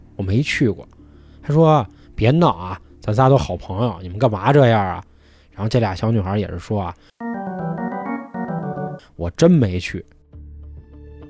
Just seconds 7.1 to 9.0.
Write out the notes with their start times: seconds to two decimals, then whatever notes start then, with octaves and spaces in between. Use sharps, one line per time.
7.21 A#3
7.34 G3
7.47 F#3
7.59 E3 G3
7.78 F#3 A#3
7.92 G3 B3
8.06 A#3 C#4
8.34 F#3 A#3
8.48 E3 G3
8.63 D3 F#3
8.76 D3 F#3